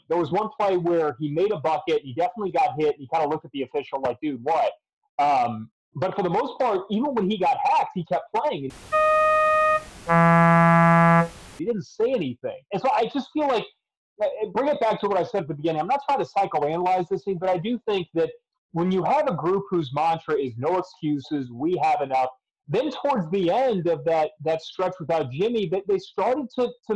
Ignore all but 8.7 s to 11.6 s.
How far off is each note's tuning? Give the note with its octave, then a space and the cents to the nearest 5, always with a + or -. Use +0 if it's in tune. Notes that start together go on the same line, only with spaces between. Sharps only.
D#5 -5
E3 +30